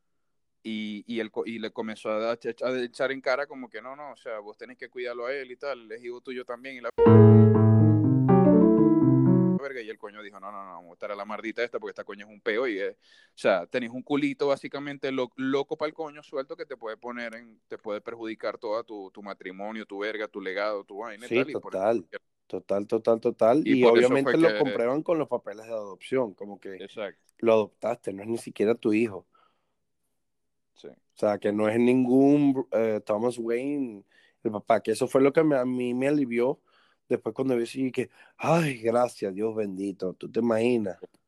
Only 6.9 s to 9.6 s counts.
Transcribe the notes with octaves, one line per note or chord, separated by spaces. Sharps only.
A#4
A2
G#4
A3
A2
D#3
C3
F#3 G4
D4
A3
E4
D#3 E4
C3
F#3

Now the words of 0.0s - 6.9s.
y, y, el, y le comenzó a, echar en cara como que no, no, o sea, vos tenés que cuidarlo a él y tal, es hijo tuyo también y la